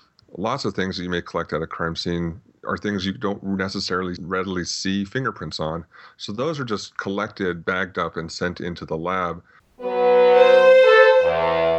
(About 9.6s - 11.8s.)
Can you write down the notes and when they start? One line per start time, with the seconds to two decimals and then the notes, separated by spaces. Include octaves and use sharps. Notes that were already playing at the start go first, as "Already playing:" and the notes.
9.81 F#3 B3 B4
10.34 C5
10.84 A4
11.21 E2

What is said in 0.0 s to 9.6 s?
Lots of things that you may collect at a crime scene are things you don't necessarily readily see fingerprints on. So those are just collected, bagged up, and sent into the lab